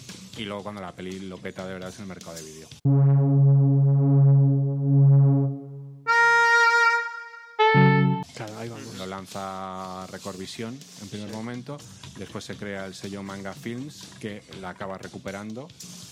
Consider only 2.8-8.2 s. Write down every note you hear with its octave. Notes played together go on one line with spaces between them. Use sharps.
C#3
C#3
A#4
A4
C#3 F#3